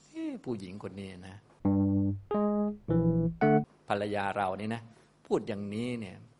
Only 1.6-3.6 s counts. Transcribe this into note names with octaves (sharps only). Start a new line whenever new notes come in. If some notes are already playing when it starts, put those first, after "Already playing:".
G2
G#3 G#4
A#1 E3
D3 A3 F#5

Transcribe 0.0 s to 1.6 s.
ผู้หญิงคนนี้นะ